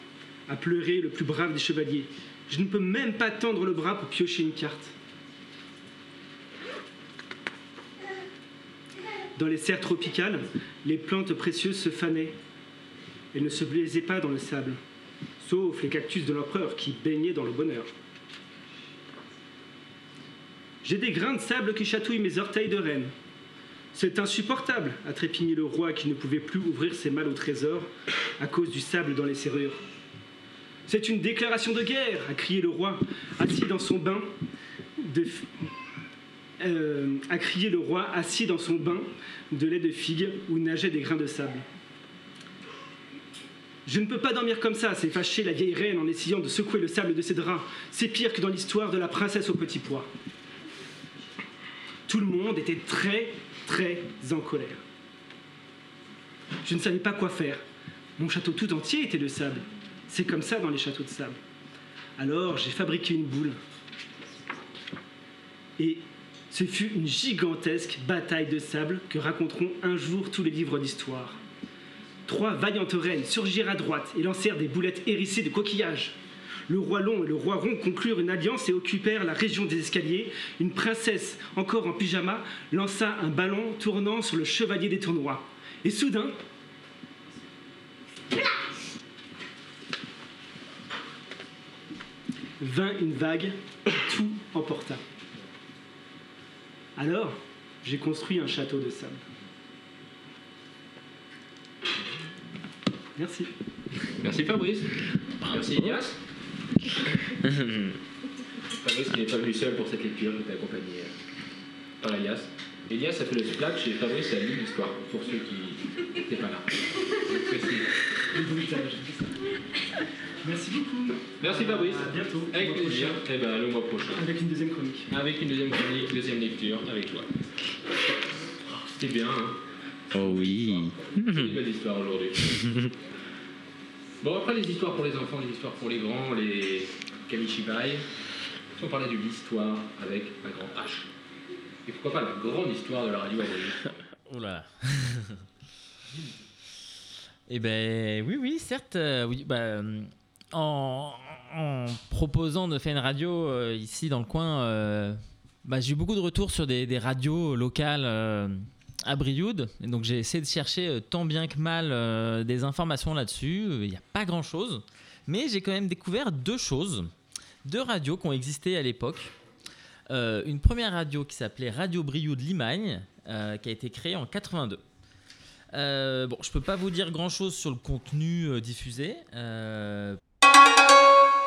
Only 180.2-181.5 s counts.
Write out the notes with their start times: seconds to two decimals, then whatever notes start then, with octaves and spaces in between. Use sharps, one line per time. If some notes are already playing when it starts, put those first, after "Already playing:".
180.42 C#4
180.54 C#4
180.66 A#4
180.77 C#4
180.89 C#5